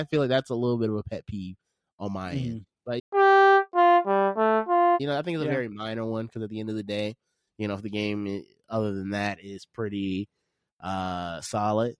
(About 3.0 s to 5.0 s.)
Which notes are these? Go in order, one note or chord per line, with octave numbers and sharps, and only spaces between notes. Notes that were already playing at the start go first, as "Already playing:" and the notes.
G4
F4
G3
A3
F4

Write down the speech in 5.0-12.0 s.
you know, I think it's a Yeah. very minor one because at the end of the day, you know, if the game other than that is pretty uh solid,